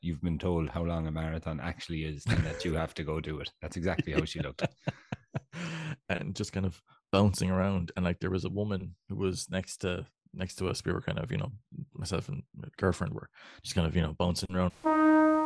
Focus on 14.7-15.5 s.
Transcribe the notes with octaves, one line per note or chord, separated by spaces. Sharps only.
D#4